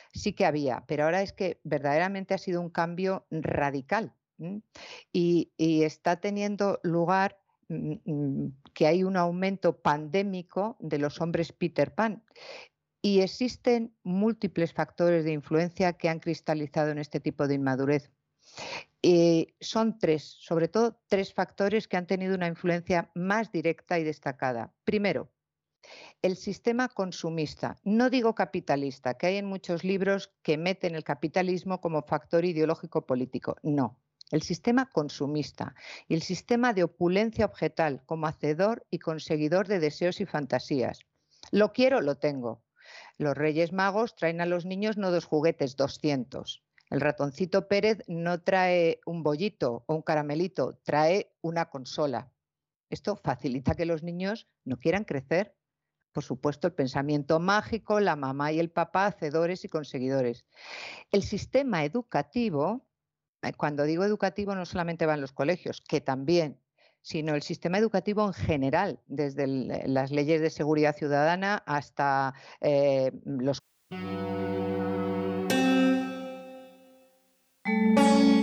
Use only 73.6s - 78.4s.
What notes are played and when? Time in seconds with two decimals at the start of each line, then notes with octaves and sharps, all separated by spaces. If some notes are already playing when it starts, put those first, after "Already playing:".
73.92 G2 F#3
75.50 C4
77.65 G3 A3 A4
77.97 C#4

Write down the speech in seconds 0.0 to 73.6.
sí que había, pero ahora es que verdaderamente ha sido un cambio radical y, está teniendo lugar mm, mm, que hay un aumento pandémico de los hombres Peter Pan. Y existen múltiples factores de influencia que han cristalizado en este tipo de inmadurez. son tres, sobre todo tres factores que han tenido una influencia más directa y destacada. Primero, el sistema consumista, no digo capitalista, que hay en muchos libros que meten el capitalismo como factor ideológico político. No, el sistema consumista y el sistema de opulencia objetal como hacedor y conseguidor de deseos y fantasías. Lo quiero, lo tengo. Los Reyes Magos traen a los niños no dos juguetes, 200. El ratoncito Pérez no trae un bollito o un caramelito, trae una consola. Esto facilita que los niños no quieran crecer. Por supuesto, el pensamiento mágico, la mamá y el papá, hacedores y conseguidores. El sistema educativo, eh, cuando digo educativo no solamente van los colegios, que también, sino el sistema educativo en general, desde las leyes de seguridad ciudadana hasta eh, los